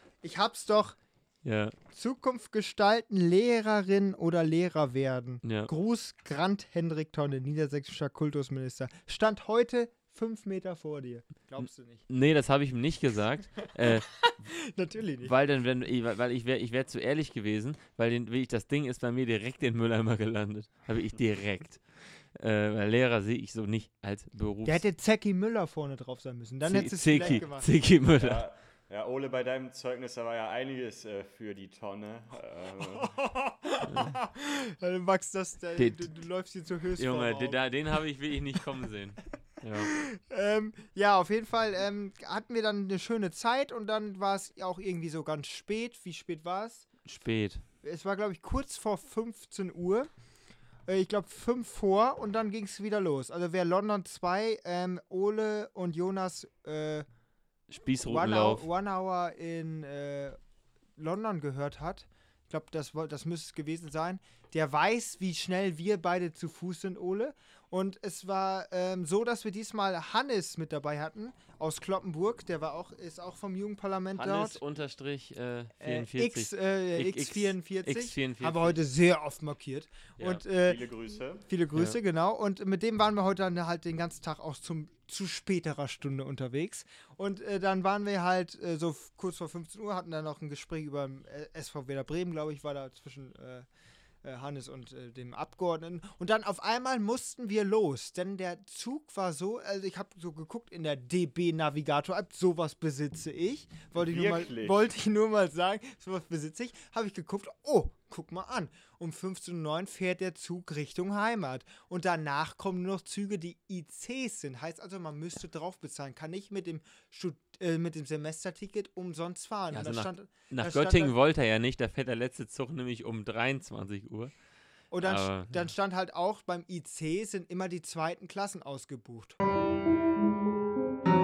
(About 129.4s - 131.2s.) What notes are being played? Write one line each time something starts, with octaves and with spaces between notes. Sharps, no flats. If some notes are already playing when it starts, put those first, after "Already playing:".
Already playing: G3
E4
E4
G#3
G#4
C4
F#3 C4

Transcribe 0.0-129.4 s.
Ich hab's doch. Ja. Zukunft gestalten, Lehrerin oder Lehrer werden. Ja. Gruß Grant Hendrik Tonne, niedersächsischer Kultusminister. Stand heute fünf Meter vor dir. Glaubst du nicht? Nee, das habe ich ihm nicht gesagt. äh, Natürlich nicht. weil dann, wenn, ich- weil ich wäre ich wär zu ehrlich gewesen, weil den, wie ich, das Ding ist bei mir direkt in den Mülleimer gelandet. Habe ich direkt. Äh, weil Lehrer sehe ich so nicht als Beruf. Der hätte Zecki Müller vorne drauf sein müssen. Dann hättest du es Zeki. Zeki Müller. Ja, ja, Ole, bei deinem Zeugnis, da war ja einiges äh, für die Tonne. Ähm, Äh, Max, das, da, Den- du, du läufst hier zu höchst Junge, den, da- den habe ich wirklich nicht kommen sehen. Ja. Ähm, ja, auf jeden Fall ähm, hatten wir dann eine schöne Zeit und dann war es auch irgendwie so ganz spät. Wie spät war es? Spät. Es war, glaube ich, kurz vor 15 Uhr. Äh, Ich glaube, 5 vor und dann ging es wieder los. Also wer London 2, ähm, Ole und Jonas äh, Spießrutenlauf. Hour, One Hour in äh, London gehört hat, ich glaube, das, das müsste es gewesen sein, der weiß, wie schnell wir beide zu Fuß sind, Ole. Und es war ähm, so, dass wir diesmal Hannes mit dabei hatten aus Kloppenburg. Der war auch, ist auch vom Jugendparlament Hannes dort. unterstrich äh, Äh, 44. X, äh, X- X44. X44. Haben wir heute sehr oft markiert. Ja, Und äh, viele Grüße. Viele Grüße, genau. Und mit dem waren wir heute dann halt den ganzen Tag auch zum, zu späterer Stunde unterwegs. Und äh, dann waren wir halt äh, so kurz vor 15 Uhr, hatten dann noch ein Gespräch über äh, SV Werder Bremen, glaube ich, war da zwischen äh, äh, Hannes und äh, dem Abgeordneten. Und dann auf einmal mussten wir los, denn der Zug war so, also ich habe so geguckt in der DB Navigator App, sowas besitze ich. Wollte ich, nur mal, wollte ich nur mal sagen, sowas besitze ich. Habe ich geguckt, oh, guck mal an. Um 15.09 Uhr fährt der Zug Richtung Heimat. Und danach kommen nur noch Züge, die ICs sind. Heißt also, man müsste drauf bezahlen. Kann nicht mit dem, Stud äh, mit dem Semesterticket umsonst fahren. Ja, also nach- stand, Nach Göttingen dann- wollte er ja nicht, da fährt der letzte Zug nämlich um 23 Uhr. Und dann, Aber, dann stand halt auch, beim IC sind immer die zweiten Klassen ausgebucht.